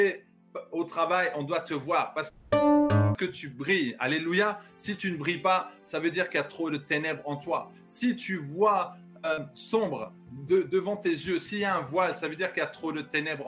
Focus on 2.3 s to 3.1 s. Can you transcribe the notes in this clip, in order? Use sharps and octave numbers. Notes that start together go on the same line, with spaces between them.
D4
G#2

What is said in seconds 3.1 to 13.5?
que tu brilles. Alléluia. Si tu ne brilles pas, ça veut dire qu'il y a trop de ténèbres en toi. Si tu vois euh, sombre devant tes yeux, s'il y a un voile, ça veut dire qu'il y a trop de ténèbres